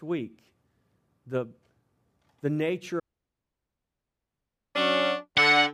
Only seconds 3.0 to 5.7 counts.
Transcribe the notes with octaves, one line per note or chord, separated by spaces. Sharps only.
F#3 C#4 D4
D3 F#5